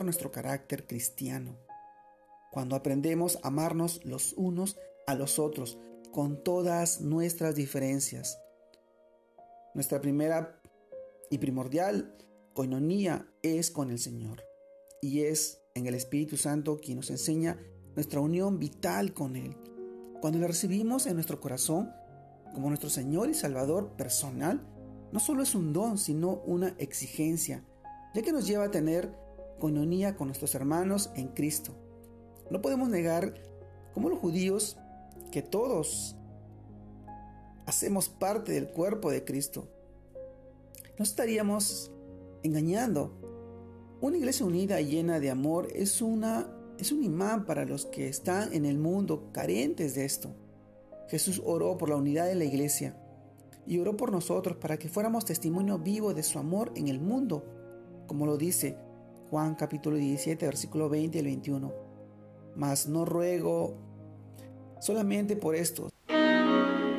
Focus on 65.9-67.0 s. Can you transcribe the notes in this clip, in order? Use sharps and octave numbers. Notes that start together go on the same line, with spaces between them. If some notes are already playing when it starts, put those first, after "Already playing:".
F#3 B3 D#4 E4 G#4
C#4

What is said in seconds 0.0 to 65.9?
nuestro carácter cristiano. Cuando aprendemos a amarnos los unos a los otros, con todas nuestras diferencias, nuestra primera y primordial coinonía es con el Señor y es en el Espíritu Santo quien nos enseña nuestra unión vital con Él. Cuando le recibimos en nuestro corazón como nuestro Señor y Salvador personal, no solo es un don, sino una exigencia, ya que nos lleva a tener coinonía con nuestros hermanos en Cristo. No podemos negar, como los judíos, que todos hacemos parte del cuerpo de Cristo. No estaríamos engañando. Una iglesia unida y llena de amor es, una, es un imán para los que están en el mundo carentes de esto. Jesús oró por la unidad de la iglesia y oró por nosotros para que fuéramos testimonio vivo de su amor en el mundo, como lo dice Juan capítulo 17, versículo 20 y 21. Mas no ruego solamente por esto,